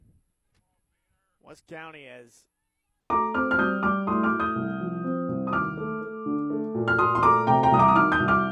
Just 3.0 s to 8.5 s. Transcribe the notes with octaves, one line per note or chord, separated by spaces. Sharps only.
A3 A#5 D6
C4 D6 F6
F6
G3 D#6 G6
G3 D6 F6
A2 C6 D#6
D6 F6
A2
D#6 G6
C2
F3
C4
C2
D#6
D#2 D6 F6
A3
A3
D3
A3
A#2
F6
A#2 C6 D#6
C6
A3 A#5 D6
C3 G5 A#5
G5 A#5
C2 D#6
A#5 D6
D#6
D#3 D6 F6
D#6 G6
C2
D6 F6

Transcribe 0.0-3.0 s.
West County has